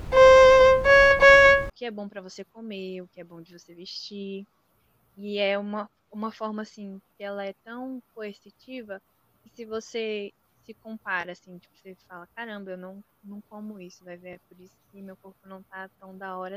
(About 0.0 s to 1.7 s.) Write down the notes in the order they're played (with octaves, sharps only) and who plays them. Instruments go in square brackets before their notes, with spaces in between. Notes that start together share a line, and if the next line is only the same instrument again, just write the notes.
[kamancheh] C5
C#5
C#5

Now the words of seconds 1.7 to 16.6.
que é bom para você comer, o que é bom de você vestir. E é uma, uma forma, assim, que ela é tão coercitiva que se você se compara, assim, tipo, você fala, caramba, eu não, não como isso, vai ver, é por isso que meu corpo não tá tão da hora